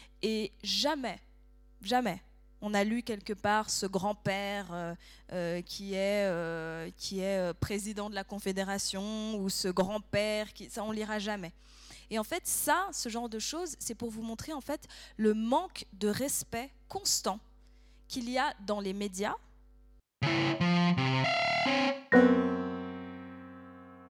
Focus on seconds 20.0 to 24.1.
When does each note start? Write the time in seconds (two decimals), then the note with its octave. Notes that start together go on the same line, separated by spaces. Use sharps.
20.22 C#3 E4
20.60 F3
20.97 C3
21.24 E5 F5
21.66 C4 C#5
22.12 F#2 B3 C4 B4 A#6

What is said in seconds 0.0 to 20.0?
et jamais, jamais, on a lu quelque part ce grand-père qui est, qui est président de la Confédération ou ce grand-père qui, ça on lira jamais. Et en fait, ça, ce genre de choses, c'est pour vous montrer en fait le manque de respect constant qu'il y a dans les médias